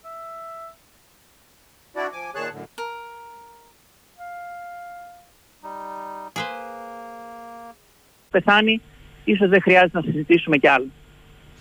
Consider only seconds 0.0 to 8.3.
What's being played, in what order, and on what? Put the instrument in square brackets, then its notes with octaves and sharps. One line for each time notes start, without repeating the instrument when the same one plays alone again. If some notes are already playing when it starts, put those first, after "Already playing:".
[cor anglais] E5
[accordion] D4 E4 F#4 D5
F3 G#5 D6
A#2 D#3 G#4 C#5 A5 F#6
F#2 A2 D3
[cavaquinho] A#4
[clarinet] F5
[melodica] G3 D#4
[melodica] A#3 [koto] G#4 B4 C5